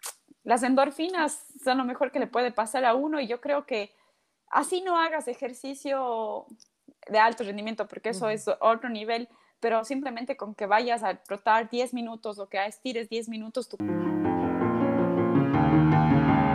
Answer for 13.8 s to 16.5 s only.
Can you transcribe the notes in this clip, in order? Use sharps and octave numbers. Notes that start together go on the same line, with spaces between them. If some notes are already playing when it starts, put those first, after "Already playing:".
Already playing: G#2
F3
D#4
F2
F1
A#2
C#4
F3
A#2
C#3
D#2
D#3
D#2
C#3
C#2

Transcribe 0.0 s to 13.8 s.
las endorfinas son lo mejor que le puede pasar a uno y yo creo que así no hagas ejercicio de alto rendimiento, porque eso es otro nivel, pero simplemente con que vayas a trotar 10 minutos o que estires 10 minutos, tu